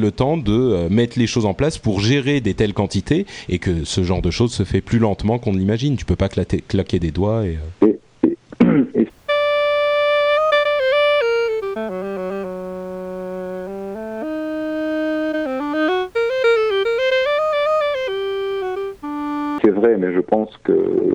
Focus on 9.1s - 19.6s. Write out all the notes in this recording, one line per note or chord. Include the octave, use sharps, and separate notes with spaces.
D5
D#5
D5
D5
C5
D5
A#4
A4
G4
A3
F#3
G3
F#3
G3
F#3
G3
A3
D#4
D#4
C4
D4
D#4
F#4
A#4
C5
A#4
A4
G4
A#4
C5
C5
D5
D#5
D5
D#5
D5
C5
G4
F#4
G4
D4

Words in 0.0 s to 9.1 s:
le temps de mettre les choses en place pour gérer des telles quantités et que ce genre de choses se fait plus lentement qu'on l'imagine. Tu peux pas claquer des doigts et et